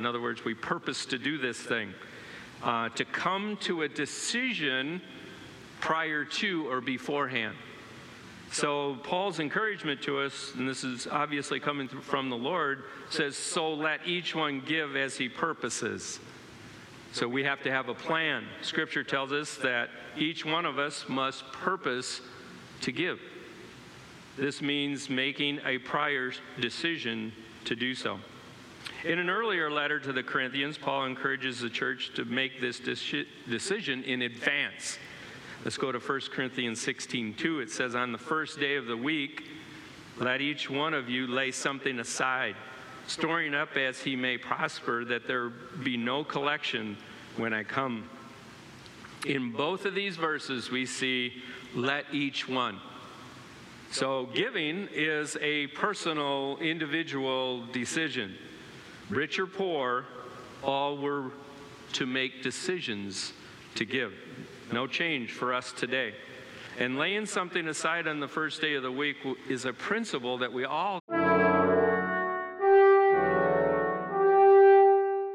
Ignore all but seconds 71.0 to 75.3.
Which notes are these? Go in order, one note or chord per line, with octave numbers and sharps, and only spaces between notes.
F#2 D3 A3 E4
F#4
G4
E2 D3 F#3 A3 F#4
F#4
G4